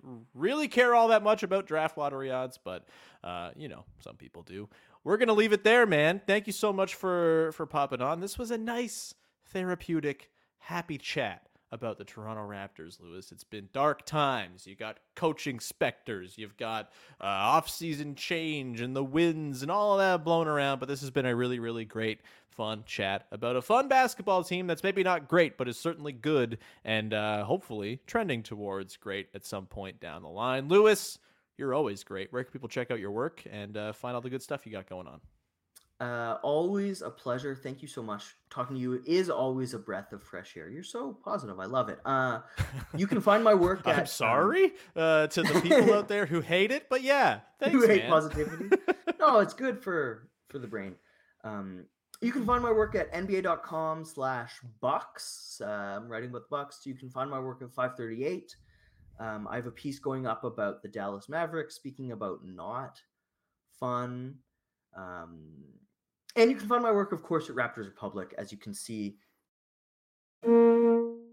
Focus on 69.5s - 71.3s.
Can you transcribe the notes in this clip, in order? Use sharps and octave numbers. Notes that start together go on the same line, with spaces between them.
A#3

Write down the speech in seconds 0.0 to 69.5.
I really care all that much about draft lottery odds, but uh, you know, some people do. We're gonna leave it there, man. Thank you so much for for popping on. This was a nice, therapeutic, happy chat about the Toronto Raptors, Louis. It's been dark times. You got coaching specters. You've got uh, off-season change and the winds and all that blown around. But this has been a really, really great, fun chat about a fun basketball team that's maybe not great, but is certainly good and uh, hopefully trending towards great at some point down the line. Louis, you're always great. Where can people check out your work and uh, find all the good stuff you got going on? Uh, always a pleasure. Thank you so much. Talking to you is always a breath of fresh air. You're so positive. I love it. Uh, you can find my work. At, I'm um, sorry uh, to the people out there who hate it, but yeah, thanks, who hate man. positivity. no, it's good for for the brain. Um, you can find my work at nba.com slash bucks. Uh, I'm writing about the Bucks. You can find my work at 538. Um, I have a piece going up about the Dallas Mavericks, speaking about not fun. Um, and you can find my work, of course, at Raptors Republic, as you can see